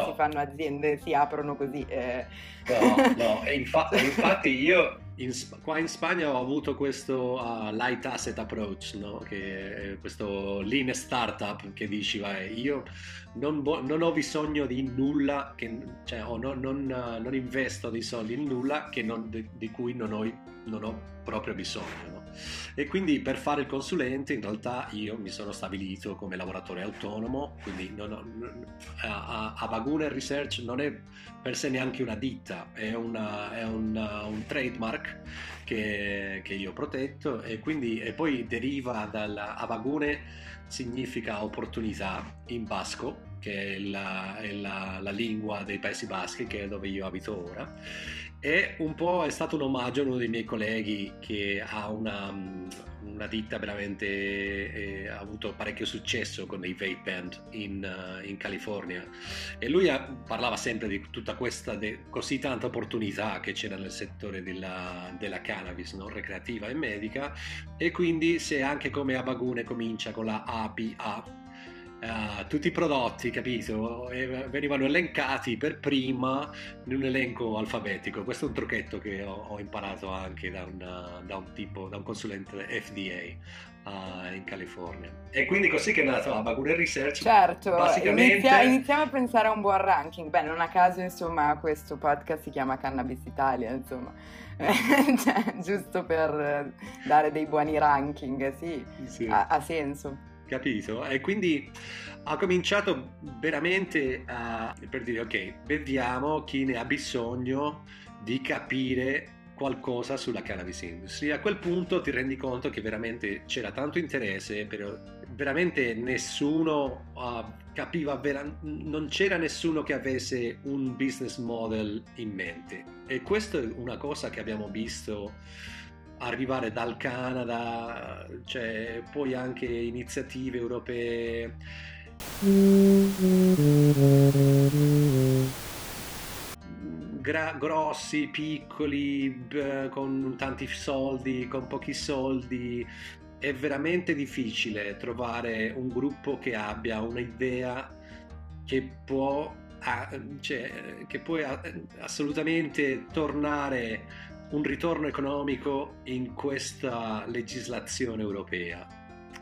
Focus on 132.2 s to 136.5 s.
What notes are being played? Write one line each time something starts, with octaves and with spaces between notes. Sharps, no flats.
G3
F#3
D3
C#3
C#3
D3
C3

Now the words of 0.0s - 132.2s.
no. si fanno aziende, si aprono così. Eh. No, no, e infa- infatti io in, qua in Spagna ho avuto questo uh, light asset approach, no? che questo lean startup che dici, vai, io non, bo- non, ho bisogno di nulla, che, cioè, non, non, uh, non, investo dei soldi in nulla di, di, cui non ho, non ho proprio bisogno. No? E quindi per fare il consulente in realtà io mi sono stabilito come lavoratore autonomo, quindi non ho, a, a Baguna Research non è per sé neanche una ditta, è, una, è una, un trademark che, che, io ho protetto e quindi e poi deriva dalla Abagune significa opportunità in basco che è, la, è la, la, lingua dei Paesi Baschi, che è dove io abito ora. E un po' è stato un omaggio a uno dei miei colleghi che ha una, una ditta veramente, eh, ha avuto parecchio successo con dei vape band in, uh, in California. E lui ha, parlava sempre di tutta questa de, così tanta opportunità che c'era nel settore della, della cannabis no? recreativa e medica. E quindi se anche come Abagune comincia con la APA, Uh, tutti i prodotti, capito? E venivano elencati per prima in un elenco alfabetico. Questo è un trucchetto che ho, ho imparato anche da, una, da, un tipo, da un consulente FDA uh, eh, in California. E quindi così che è nato la Bagure Research. Certo, basicamente... inizia, iniziamo a pensare a un buon ranking. Beh, non a caso, insomma, questo podcast si chiama Cannabis Italia, insomma. cioè, giusto per dare dei buoni ranking, sì, sì. Ha, ha senso. Capito? E quindi ha cominciato veramente a, per dire ok, vediamo chi ne ha bisogno di capire qualcosa sulla cannabis industry. A quel punto ti rendi conto che veramente c'era tanto interesse, però veramente nessuno uh, capiva, vera- non c'era nessuno che avesse un business model in mente. E questa è una cosa che abbiamo visto arrivare dal Canada, cioè poi anche iniziative europee